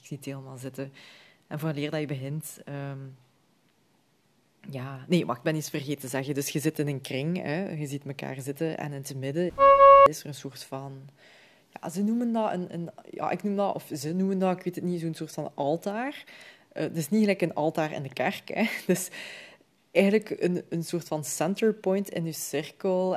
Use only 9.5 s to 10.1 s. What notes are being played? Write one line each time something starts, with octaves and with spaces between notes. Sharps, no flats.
C#5
C#5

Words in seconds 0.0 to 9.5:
Ik zie het helemaal zitten. En vooraleer dat je begint... Um, ja, nee, maar ik ben iets vergeten te zeggen. Dus je zit in een kring, hè, je ziet elkaar zitten en in het midden